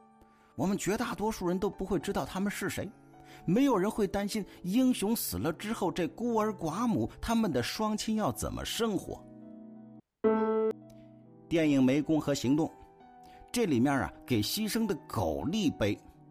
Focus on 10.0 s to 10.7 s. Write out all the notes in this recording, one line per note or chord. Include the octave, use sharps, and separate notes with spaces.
A3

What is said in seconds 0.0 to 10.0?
我们绝大多数人都不会知道他们是谁，没有人会担心英雄死了之后，这孤儿寡母他们的双亲要怎么生活。